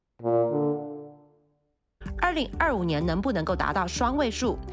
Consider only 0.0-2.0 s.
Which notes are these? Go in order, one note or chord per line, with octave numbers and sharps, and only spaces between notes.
A#2
D3